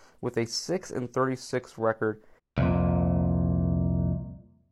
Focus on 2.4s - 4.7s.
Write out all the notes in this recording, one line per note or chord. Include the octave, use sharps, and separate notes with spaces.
C2 F2 A#2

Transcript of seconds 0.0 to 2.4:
with a 6 and 36 record